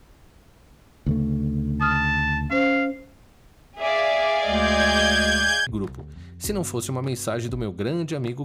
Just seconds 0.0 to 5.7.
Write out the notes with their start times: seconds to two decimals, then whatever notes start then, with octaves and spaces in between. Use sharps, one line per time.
1.06 D2 C#3 A3
1.81 A5 D#6 F6
2.50 C#4 C5 F5
3.80 G#4 D5 E5 F5
4.46 D2 G#3 D#5 G6 G#6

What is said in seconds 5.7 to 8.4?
grupo, se não fosse uma mensagem do meu grande amigo